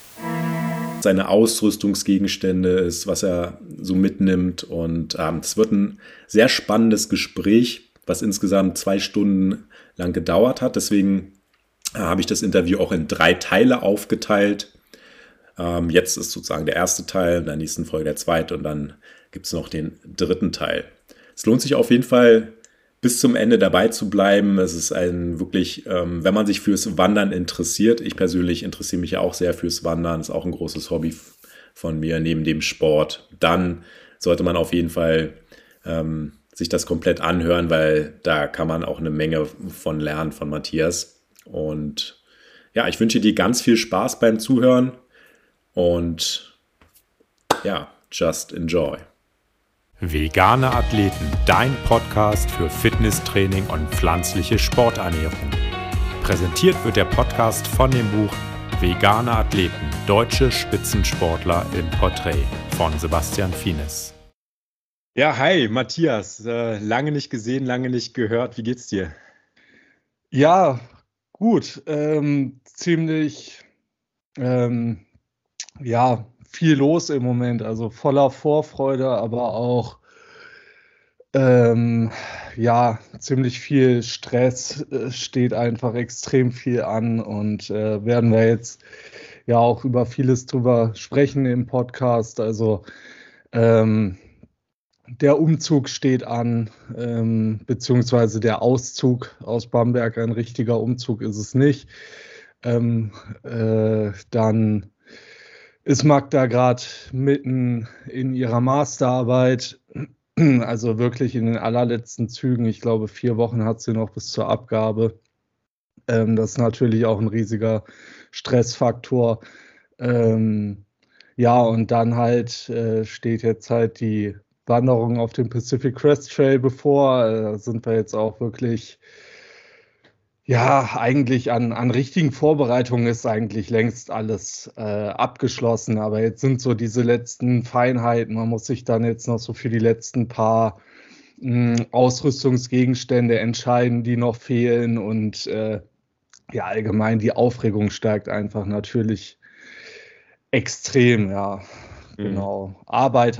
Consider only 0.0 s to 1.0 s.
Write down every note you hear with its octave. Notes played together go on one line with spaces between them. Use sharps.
E3 A#3 E4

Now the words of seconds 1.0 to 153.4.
seine Ausrüstungsgegenstände ist, was er so mitnimmt. Und ähm, es wird ein sehr spannendes Gespräch, was insgesamt zwei Stunden lang gedauert hat. Deswegen äh, habe ich das Interview auch in drei Teile aufgeteilt. Ähm, jetzt ist sozusagen der erste Teil, in der nächsten Folge der zweite und dann gibt es noch den dritten Teil. Es lohnt sich auf jeden Fall bis zum Ende dabei zu bleiben. Es ist ein wirklich, ähm, wenn man sich fürs Wandern interessiert, ich persönlich interessiere mich ja auch sehr fürs Wandern, ist auch ein großes Hobby von mir neben dem Sport, dann sollte man auf jeden Fall ähm, sich das komplett anhören, weil da kann man auch eine Menge von lernen von Matthias. Und ja, ich wünsche dir ganz viel Spaß beim Zuhören und ja, just enjoy. Vegane Athleten, dein Podcast für Fitnesstraining und pflanzliche Sporternährung. Präsentiert wird der Podcast von dem Buch Vegane Athleten, deutsche Spitzensportler im Porträt von Sebastian Fienes. Ja, hi, Matthias. Äh, lange nicht gesehen, lange nicht gehört. Wie geht's dir? Ja, gut. Ähm, ziemlich, ähm, ja, viel los im Moment, also voller Vorfreude, aber auch ähm, ja, ziemlich viel Stress äh, steht einfach extrem viel an und äh, werden wir jetzt ja auch über vieles drüber sprechen im Podcast. Also ähm, der Umzug steht an, ähm, beziehungsweise der Auszug aus Bamberg. Ein richtiger Umzug ist es nicht. Ähm, äh, dann ist Magda gerade mitten in ihrer Masterarbeit, also wirklich in den allerletzten Zügen. Ich glaube, vier Wochen hat sie noch bis zur Abgabe. Ähm, das ist natürlich auch ein riesiger Stressfaktor. Ähm, ja, und dann halt äh, steht jetzt halt die Wanderung auf dem Pacific Crest Trail bevor. Äh, da sind wir jetzt auch wirklich ja, eigentlich an, an richtigen Vorbereitungen ist eigentlich längst alles äh, abgeschlossen, aber jetzt sind so diese letzten Feinheiten. Man muss sich dann jetzt noch so für die letzten paar mh, hm, Ausrüstungsgegenstände entscheiden, die noch fehlen und äh, ja, allgemein die Aufregung steigt einfach natürlich extrem, ja. Mhm. Genau. Arbeit